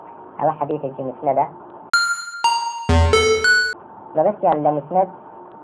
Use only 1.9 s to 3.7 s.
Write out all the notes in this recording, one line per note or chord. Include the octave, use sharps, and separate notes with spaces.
F6
A#5
E2
A4
F#6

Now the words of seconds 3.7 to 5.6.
لبس عند مسند